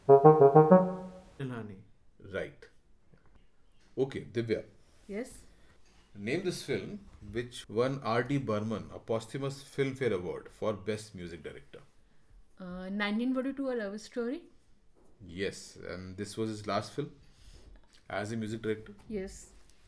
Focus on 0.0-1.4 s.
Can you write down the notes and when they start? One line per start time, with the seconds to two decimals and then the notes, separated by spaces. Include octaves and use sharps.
0.09 C#3
0.24 D#3
0.40 C#3
0.55 D#3
0.71 F#3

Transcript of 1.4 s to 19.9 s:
Nihalani. Right. Okay, Divya. Yes. Name this film which won R.D. Burman a posthumous Filmfare Award for Best Music Director. Uh, 1942 A Love Story. Yes, and this was his last film as a music director. Yes.